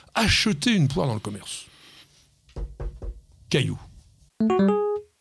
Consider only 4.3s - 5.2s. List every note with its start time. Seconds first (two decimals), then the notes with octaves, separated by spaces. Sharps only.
4.40 A3
4.50 F#4
4.59 G3
4.69 G#4